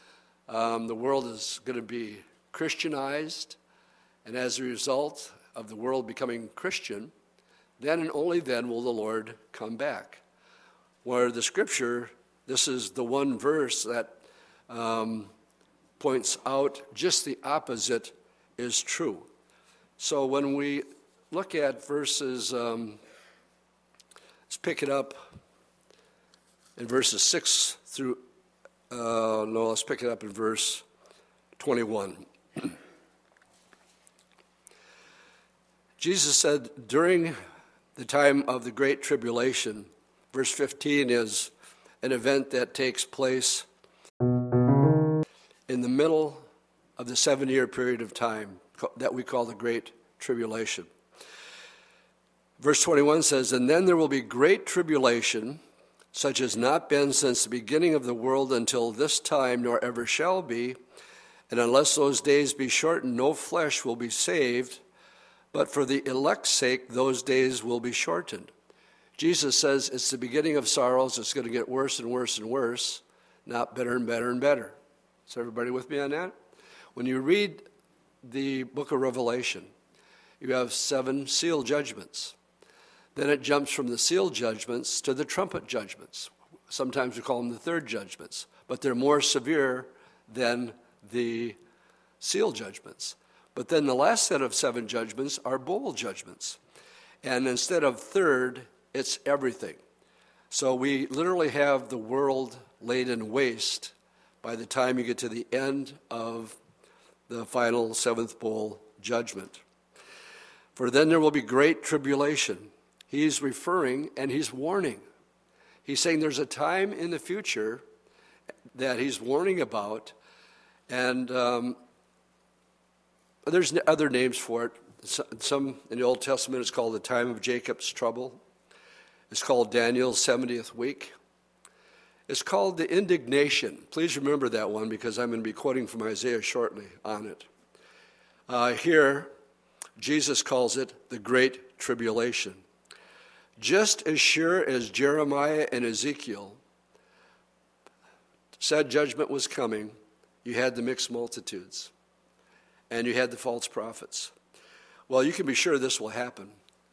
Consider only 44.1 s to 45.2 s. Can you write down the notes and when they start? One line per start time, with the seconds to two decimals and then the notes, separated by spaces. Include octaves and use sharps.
44.20 B2
44.52 B2
44.68 C#3
44.83 D#3